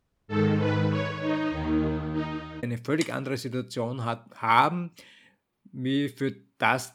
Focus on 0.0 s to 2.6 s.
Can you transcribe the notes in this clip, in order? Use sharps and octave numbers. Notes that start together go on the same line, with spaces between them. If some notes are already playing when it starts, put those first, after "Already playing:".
G#2 D#3 A4
B4
C#5
D#4
D#2 D#3
D#4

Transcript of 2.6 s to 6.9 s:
eine völlig andere Situation hat, haben, wie für das